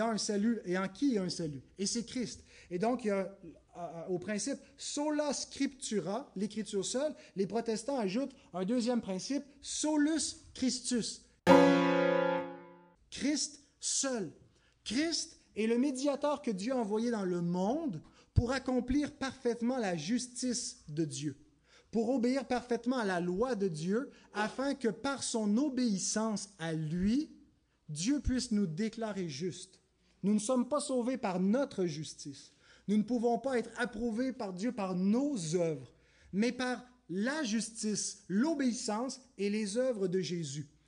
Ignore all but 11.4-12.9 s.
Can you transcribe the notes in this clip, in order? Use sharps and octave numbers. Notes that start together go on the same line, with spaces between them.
F3 C#4 B4